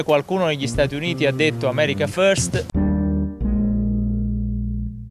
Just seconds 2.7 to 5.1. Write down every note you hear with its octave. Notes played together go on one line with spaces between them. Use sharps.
D#2 G3 D4
A#1 G#3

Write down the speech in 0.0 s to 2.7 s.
qualcuno negli Stati Uniti ha detto America First,